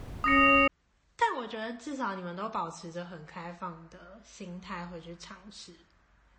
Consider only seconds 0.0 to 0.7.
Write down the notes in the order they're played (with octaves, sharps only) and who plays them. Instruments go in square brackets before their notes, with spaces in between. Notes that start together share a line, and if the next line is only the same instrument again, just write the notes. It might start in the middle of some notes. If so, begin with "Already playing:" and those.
[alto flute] C#4 [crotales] D#6 A#6 C#7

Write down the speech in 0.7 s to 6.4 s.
但我觉得至少你们都保持着很开放的心态会去尝试。